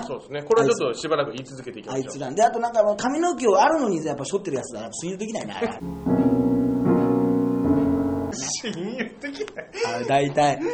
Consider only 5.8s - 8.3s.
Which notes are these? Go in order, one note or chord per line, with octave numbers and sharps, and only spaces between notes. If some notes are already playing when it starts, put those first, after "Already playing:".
Already playing: D2 C#3 F3
C2 B2 F#3 A#3 C#4
B2 F#3 A#3 C#4 F4
F#1 F#2 D3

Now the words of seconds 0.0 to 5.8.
そうですね。これはちょっとしばらく言い続けていきましょう。あいつら。で、あとなんか髪の毛をあるのにやっぱ剃ってるやつだから信用できないな、あれね。